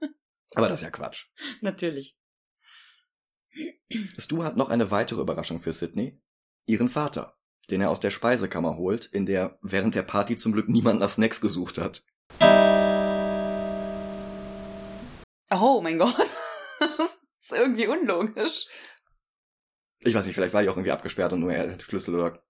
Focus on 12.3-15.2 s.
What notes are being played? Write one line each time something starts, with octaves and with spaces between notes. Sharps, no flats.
G3 D#4 E4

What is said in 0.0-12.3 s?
Aber das ist ja Quatsch. Natürlich. Stu hat noch eine weitere Überraschung für Sidney. Ihren Vater den er aus der Speisekammer holt, in der während der Party zum Glück niemand nach Snacks gesucht hat.